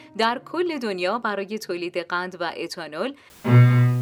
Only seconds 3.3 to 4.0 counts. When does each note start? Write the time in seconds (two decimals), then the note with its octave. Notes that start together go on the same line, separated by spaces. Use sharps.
3.44 B2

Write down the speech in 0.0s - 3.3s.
در کل دنیا برای تولید قند و اتانول